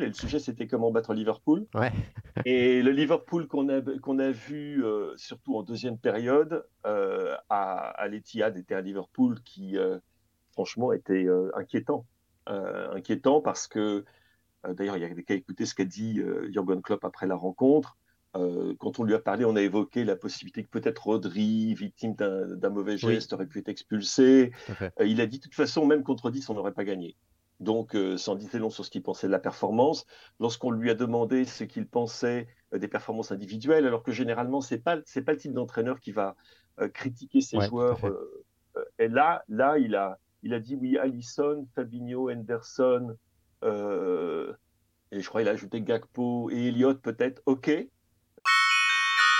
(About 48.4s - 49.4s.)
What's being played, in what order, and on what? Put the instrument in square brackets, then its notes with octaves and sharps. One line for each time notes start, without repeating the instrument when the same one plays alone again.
[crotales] C#6 E6 F#6 A#6 C#7 G7
C#7 D#7 F#7
G6
D#6 F6 F#6 A6 A#6 D7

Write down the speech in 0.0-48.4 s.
Et le sujet, c'était comment battre Liverpool. Ouais. et le Liverpool qu'on a, qu'on a vu, euh, surtout en deuxième période, euh, à, à l'Etihad, était un Liverpool qui, euh, franchement, était euh, inquiétant. Euh, inquiétant parce que, d'ailleurs, il y a qu'à écouter ce qu'a dit Jürgen Klopp après la rencontre. Euh, quand on lui a parlé, on a évoqué la possibilité que peut-être Rodri, victime d'un mauvais geste, aurait pu être expulsé. Euh, il a dit de toute façon, même contre 10, on n'aurait pas gagné. Donc, euh, sans dire long sur ce qu'il pensait de la performance. Lorsqu'on lui a demandé ce qu'il pensait des performances individuelles, alors que généralement, ce n'est pas, pas le type d'entraîneur qui va critiquer ses joueurs. et là, là il, a, il a dit oui, Allison, Fabinho, Henderson, et je crois qu'il a ajouté Gakpo et Elliott peut-être, ok,